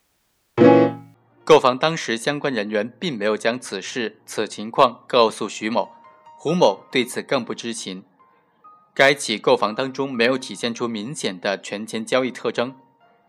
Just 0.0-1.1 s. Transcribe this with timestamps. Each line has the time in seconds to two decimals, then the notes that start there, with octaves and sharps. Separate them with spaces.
0.58 A#2
0.61 E3
0.64 C#4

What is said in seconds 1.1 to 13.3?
购房当时，相关人员并没有将此事、此情况告诉徐某，胡某对此更不知情。该起购房当中没有体现出明显的权钱交易特征。